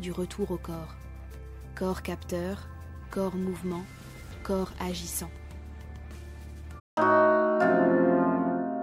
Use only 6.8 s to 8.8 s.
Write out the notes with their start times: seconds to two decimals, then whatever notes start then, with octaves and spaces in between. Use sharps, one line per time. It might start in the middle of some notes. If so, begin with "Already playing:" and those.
6.97 A2 D#4 F#4
7.60 F#2 C3 F3 F4